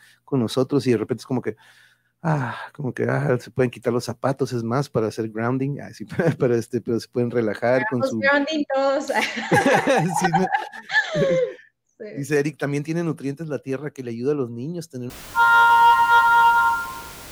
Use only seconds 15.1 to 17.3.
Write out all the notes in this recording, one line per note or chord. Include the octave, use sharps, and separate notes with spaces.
A#5 C6 F6